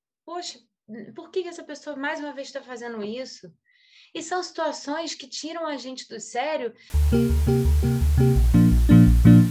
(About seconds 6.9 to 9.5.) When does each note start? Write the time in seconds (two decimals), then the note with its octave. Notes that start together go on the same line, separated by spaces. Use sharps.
6.94 D2
7.12 C3 A#3 G4
7.30 D2
7.47 C3 A#3 G4
7.65 D2
7.83 C3 A#3 G4
8.01 D2
8.18 C3 A#3 G4
8.36 A#1
8.54 A#2 F3 A#3 D4
8.71 A#1
8.89 A#2 F3 A#3 D4
9.07 A#1
9.25 A#2 F3 A#3 D4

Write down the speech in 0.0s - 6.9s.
Poxa, por que essa pessoa mais uma vez está fazendo isso? E são situações que tiram a gente do sério